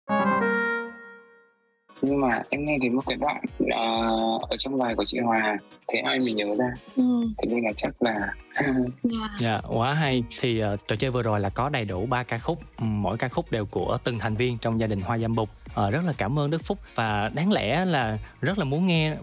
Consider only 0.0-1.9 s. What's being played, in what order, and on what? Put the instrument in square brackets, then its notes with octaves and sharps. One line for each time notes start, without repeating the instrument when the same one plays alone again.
[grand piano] G#3 [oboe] C#5
[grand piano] G3
[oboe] C5
[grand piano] G3
[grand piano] A#3 [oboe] A#4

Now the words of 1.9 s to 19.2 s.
nhưng mà em nghe thấy một cái đoạn ờ, ở trong bài của chị Hòa thế ai mình nhớ ra Ừ. thế nên là chắc là Dạ, quá hay. Thì uh, trò chơi vừa rồi là có đầy đủ ba ca khúc, Ừm, mỗi ca khúc đều của từng thành viên trong gia đình Hoa Giam Bục. Ờ, rất là cảm ơn Đức Phúc và đáng lẽ là rất là muốn nghe